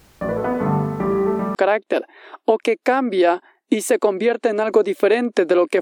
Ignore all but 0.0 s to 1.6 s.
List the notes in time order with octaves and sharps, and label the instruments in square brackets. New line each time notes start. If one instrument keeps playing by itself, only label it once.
[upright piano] A1 D5
B4
A4
B3 B4
G2 D3 G3 A3 A4
A1 G3 G4
A3 A4
G3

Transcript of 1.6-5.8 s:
carácter, o que cambia y se convierte en algo diferente de lo que